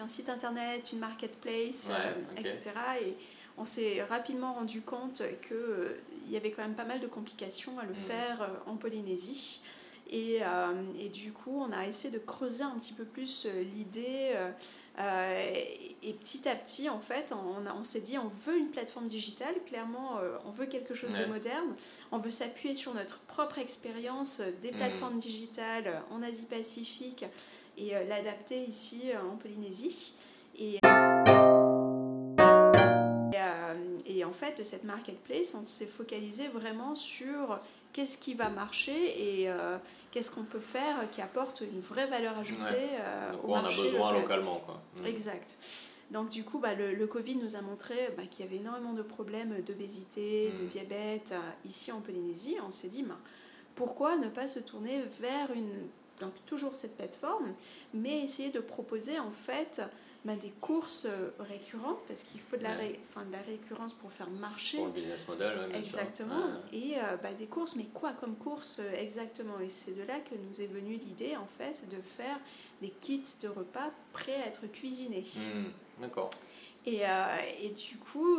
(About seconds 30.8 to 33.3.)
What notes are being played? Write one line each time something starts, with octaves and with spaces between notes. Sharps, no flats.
C3 F4 A4
C3 D#5 G5
F#3 D#4
A#2 G5